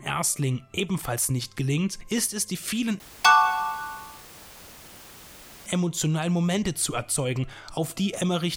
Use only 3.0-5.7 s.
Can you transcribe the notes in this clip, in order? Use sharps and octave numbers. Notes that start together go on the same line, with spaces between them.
F#5 A5 C#6 D6 F#6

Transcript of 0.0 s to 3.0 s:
Erstling ebenfalls nicht gelingt, ist es, die vielen